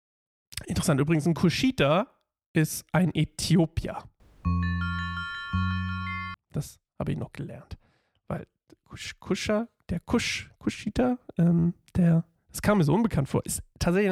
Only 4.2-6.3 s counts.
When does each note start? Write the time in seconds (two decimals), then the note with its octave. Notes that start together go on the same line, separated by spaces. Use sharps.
4.45 F2 C#6
4.63 A6
4.81 F6
4.99 A6
5.17 F6
5.35 A6
5.53 F#2 C#6
5.71 F6
5.89 F6
6.07 C7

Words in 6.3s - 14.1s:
Das habe ich noch gelernt. Weil Kusch, Kuscher, der Kusch, Kuschita, ähm, der, das kam mir so unbekannt vor, ist tatsächlich